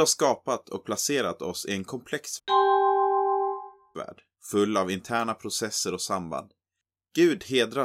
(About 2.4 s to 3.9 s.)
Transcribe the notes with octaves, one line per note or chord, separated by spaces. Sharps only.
G4 G5 G#5 C6